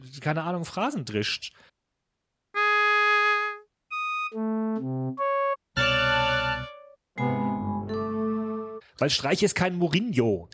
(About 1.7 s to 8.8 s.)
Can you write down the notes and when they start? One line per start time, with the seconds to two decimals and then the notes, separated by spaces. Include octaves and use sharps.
2.56 G#4
3.91 D#6
4.34 A3
4.78 C3
5.18 C#5
5.76 C2 B2 C#5 D5 A5 F6 F#6
7.18 G#2 C3 G#3 B3 G#5 B5
7.56 G1
7.89 A3 A4 D6